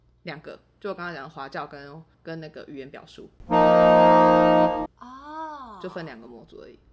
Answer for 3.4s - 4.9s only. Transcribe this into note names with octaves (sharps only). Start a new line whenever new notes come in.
F3 A#3 D#4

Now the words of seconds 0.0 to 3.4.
两个，就我刚刚讲的华教跟跟那个语言表述。